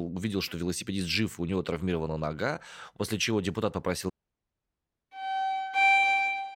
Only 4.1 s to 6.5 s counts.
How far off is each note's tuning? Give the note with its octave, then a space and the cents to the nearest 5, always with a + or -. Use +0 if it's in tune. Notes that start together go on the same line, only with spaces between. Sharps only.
G5 -35
G5 +0